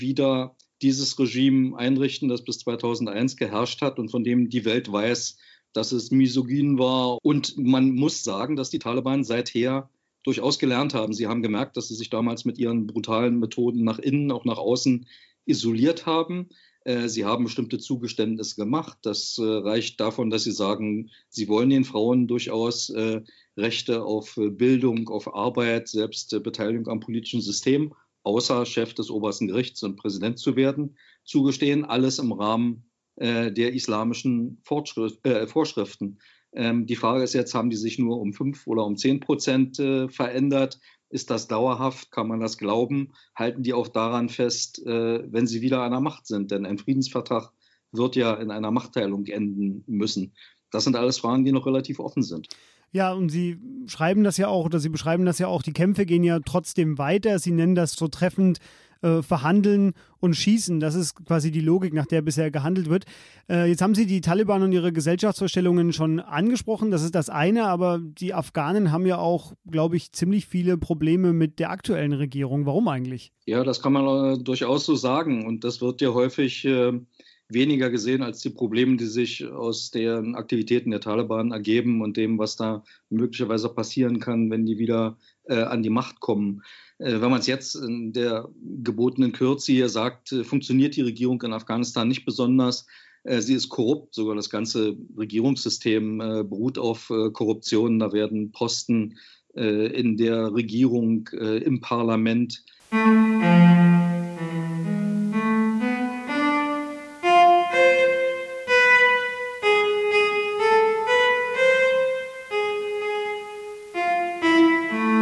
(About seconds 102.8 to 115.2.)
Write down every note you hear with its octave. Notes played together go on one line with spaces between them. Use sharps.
A3
F3
E3
G#3
A3
B3
D4
F4
C5
B4
G#4
G#4
A4
B4
C5
G#4
G#4
F4
E4
A3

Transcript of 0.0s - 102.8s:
wieder dieses Regime einrichten, das bis 2001 geherrscht hat und von dem die Welt weiß, dass es misogyn war? Und man muss sagen, dass die Taliban seither durchaus gelernt haben. Sie haben gemerkt, dass sie sich damals mit ihren brutalen Methoden nach innen, auch nach außen isoliert haben. Äh, sie haben bestimmte Zugeständnisse gemacht. Das äh, reicht davon, dass sie sagen, sie wollen den Frauen durchaus äh, Rechte auf Bildung, auf Arbeit, selbst Beteiligung am politischen System, außer Chef des obersten Gerichts und Präsident zu werden, zugestehen. Alles im Rahmen der islamischen Vorschriften. Ähm, die Frage ist jetzt, haben die sich nur um fünf oder um zehn Prozent äh, verändert? Ist das dauerhaft? Kann man das glauben? Halten die auch daran fest, äh, wenn sie wieder an der Macht sind? Denn ein Friedensvertrag wird ja in einer Machtteilung enden müssen. Das sind alles Fragen, die noch relativ offen sind. Ja, und Sie schreiben das ja auch, oder Sie beschreiben das ja auch, die Kämpfe gehen ja trotzdem weiter. Sie nennen das so treffend äh, verhandeln und schießen. Das ist quasi die Logik, nach der bisher gehandelt wird. Äh, jetzt haben Sie die Taliban und ihre Gesellschaftsvorstellungen schon angesprochen. Das ist das eine, aber die Afghanen haben ja auch, glaube ich, ziemlich viele Probleme mit der aktuellen Regierung. Warum eigentlich? Ja, das kann man äh, durchaus so sagen. Und das wird ja häufig äh, weniger gesehen als die Probleme, die sich aus den Aktivitäten der Taliban ergeben und dem, was da möglicherweise passieren kann, wenn die wieder äh, an die Macht kommen. Äh, wenn man es jetzt in der gebotenen Kürze hier sagt, äh, funktioniert die Regierung in Afghanistan nicht besonders. Äh, sie ist korrupt, sogar das ganze Regierungssystem äh, beruht auf Korruption. Da werden Posten in der Regierung, im Parlament